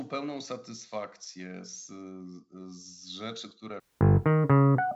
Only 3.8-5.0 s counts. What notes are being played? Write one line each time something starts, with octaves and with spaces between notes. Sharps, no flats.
G1
D#3
C#3
F#5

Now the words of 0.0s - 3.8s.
pełną satysfakcję z, z rzeczy, które